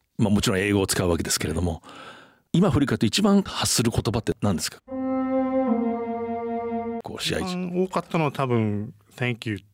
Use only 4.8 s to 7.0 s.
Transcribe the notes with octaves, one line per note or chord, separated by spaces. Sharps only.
C4
A#3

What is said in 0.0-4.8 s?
まあもちろん英語を使うわけですけれども。今振り返って一番発する言葉って何ですか？